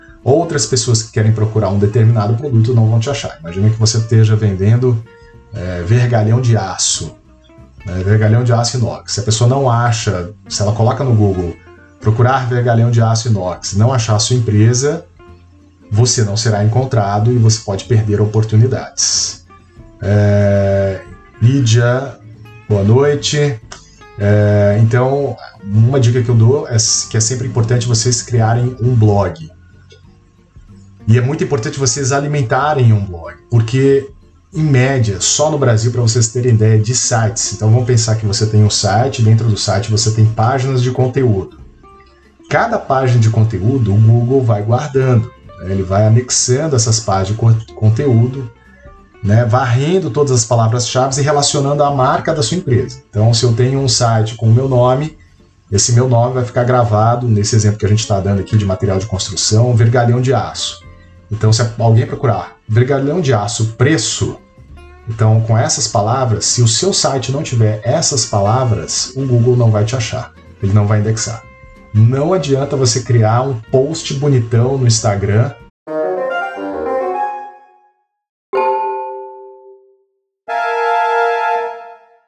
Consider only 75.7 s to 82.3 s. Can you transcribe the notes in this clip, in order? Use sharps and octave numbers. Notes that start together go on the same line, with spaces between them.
D#3
F#3
C4
F5
G5
G2
D#2
C4
F#4
G#5
G4 C5 A5
A#4 E5 F5 G#5 A5